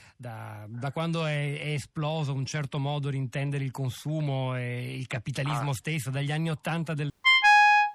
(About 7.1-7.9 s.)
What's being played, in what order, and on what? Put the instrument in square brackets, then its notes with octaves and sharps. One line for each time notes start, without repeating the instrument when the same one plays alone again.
[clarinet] C6
G#5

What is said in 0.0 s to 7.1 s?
da, da quando è, è, esploso un certo modo di intendere il consumo e il capitalismo ah. stesso, dagli anni Ottanta del